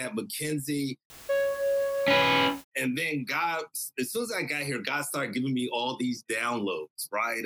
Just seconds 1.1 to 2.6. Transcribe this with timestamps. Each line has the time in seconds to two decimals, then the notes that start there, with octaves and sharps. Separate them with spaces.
1.29 C#5
2.08 C#4 B4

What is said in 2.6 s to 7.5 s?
And then God, as soon as I got here, God started giving me all these downloads, right?